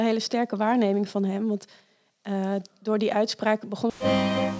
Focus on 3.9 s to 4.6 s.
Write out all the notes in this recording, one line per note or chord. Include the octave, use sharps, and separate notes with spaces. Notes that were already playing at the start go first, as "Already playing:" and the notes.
G#2 E3 G3 C4 D#5